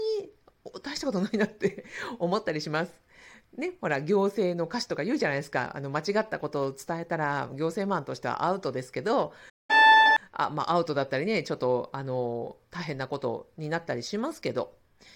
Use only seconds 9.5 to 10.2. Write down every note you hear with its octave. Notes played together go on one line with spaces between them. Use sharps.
A5